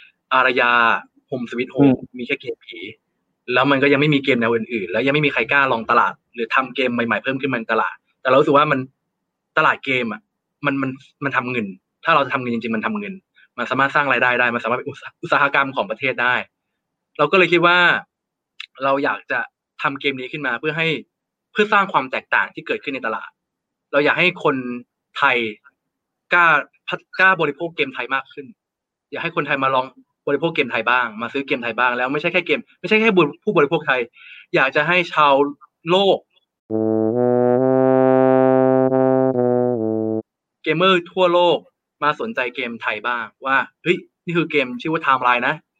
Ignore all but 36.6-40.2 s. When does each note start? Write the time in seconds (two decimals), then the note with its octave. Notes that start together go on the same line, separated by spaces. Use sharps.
36.70 A2
37.13 B2
37.58 C3
38.90 C3
39.34 B2
39.78 A2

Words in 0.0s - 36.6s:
อารยาโฮมสวิตโฮอืมมมีแค่เกมผีแล้วมันก็ยังไม่มีเกมแนวอื่นๆ แล้วยังไม่มีใครกล้าลองตลาด หรือทำเกมใหม่ๆเพิ่มขึ้นมาในตลาด แต่เราสูสึกว่ามันตลาดเกมอะมันมันมันทำเงินถ้าเราทำเงินจริงๆมันทำเงินมันสามารถสร้างรายได้ได้ มันสามารถเป็นอุตสาหกรรมของประเทศได้เราก็เลยคิดว่าเราอยากจะทำเกมนี้ขึ้นมาเพื่อให้เพื่อสร้างความแตกต่างที่เกิดขึ้นในตลาดเราอยากให้คนไทยกล้าพัฒกล้าบริโภคเกมไทยมากขึ้นอยากให้คนไทยมาลองบริโภคเกมไทยบ้าง มาซื้อเกมไทยบ้างแล้วไม่ใช่แค่เกม ไม่ใช่แค่ผู้บริโภคไทยอยากจะให้ชาวโลก